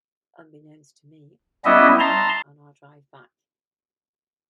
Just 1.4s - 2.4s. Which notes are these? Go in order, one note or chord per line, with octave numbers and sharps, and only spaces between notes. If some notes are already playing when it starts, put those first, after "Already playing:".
G3 B3 C#4 E4 D#5 E5
A5 A#5 C6